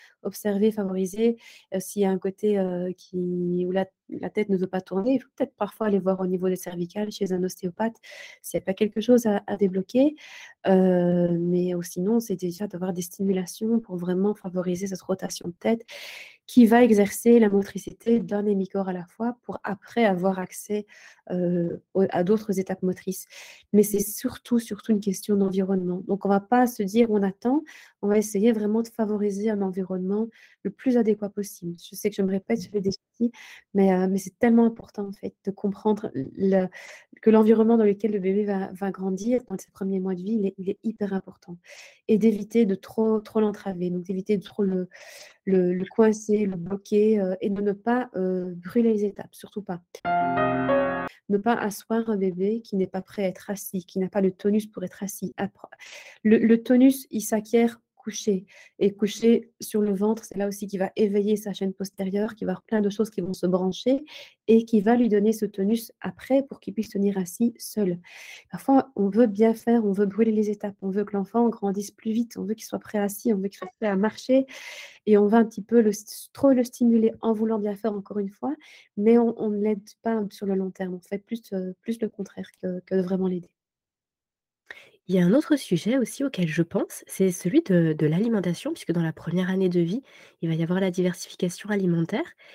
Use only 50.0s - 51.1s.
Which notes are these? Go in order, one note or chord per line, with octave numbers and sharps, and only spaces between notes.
F3 F5
C3
C2 D#5
C3
C3 C#5
F3